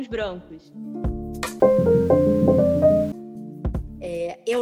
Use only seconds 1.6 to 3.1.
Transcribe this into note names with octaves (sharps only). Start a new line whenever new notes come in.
G#3 C5
F2
A#4
F2
D3 C5
G#3
F2
C5
F2 D5
D3
D#5
G#3